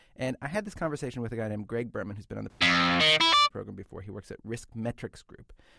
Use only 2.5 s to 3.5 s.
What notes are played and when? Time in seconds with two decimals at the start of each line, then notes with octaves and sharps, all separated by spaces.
2.62 F2
3.00 D#3
3.21 E4
3.34 D5